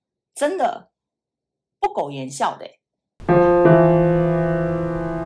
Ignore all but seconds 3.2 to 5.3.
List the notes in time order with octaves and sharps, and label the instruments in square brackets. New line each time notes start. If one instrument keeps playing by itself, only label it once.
[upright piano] F3
E3